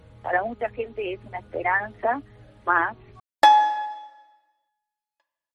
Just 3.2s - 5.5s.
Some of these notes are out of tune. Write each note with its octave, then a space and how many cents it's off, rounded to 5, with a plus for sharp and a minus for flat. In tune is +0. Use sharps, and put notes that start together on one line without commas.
G#5 +30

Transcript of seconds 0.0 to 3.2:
para mucha gente es una esperanza más.